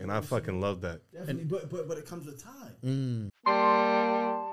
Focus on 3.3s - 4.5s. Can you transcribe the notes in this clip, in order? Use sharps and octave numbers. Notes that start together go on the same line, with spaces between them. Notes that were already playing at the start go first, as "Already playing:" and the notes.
G3 A#3 A5 C6